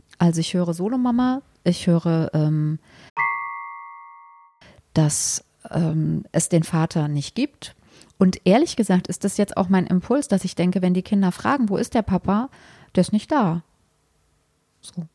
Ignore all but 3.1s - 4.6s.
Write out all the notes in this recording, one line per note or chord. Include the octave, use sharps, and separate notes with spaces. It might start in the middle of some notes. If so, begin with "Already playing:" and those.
A#5 C#6 D6 B6 C7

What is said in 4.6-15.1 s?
dass ähm, es den Vater nicht gibt. Und ehrlich gesagt ist das jetzt auch mein Impuls, dass ich denke, wenn die Kinder fragen, wo ist der Papa, der ist nicht da. So.